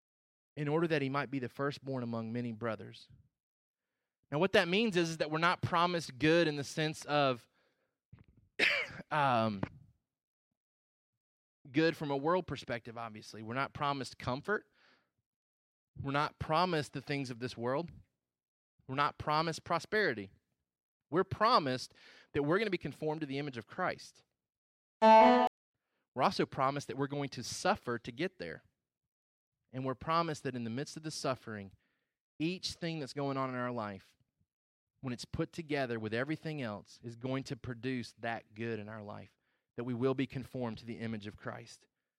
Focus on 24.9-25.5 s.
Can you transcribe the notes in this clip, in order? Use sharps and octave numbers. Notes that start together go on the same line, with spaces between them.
A3
B3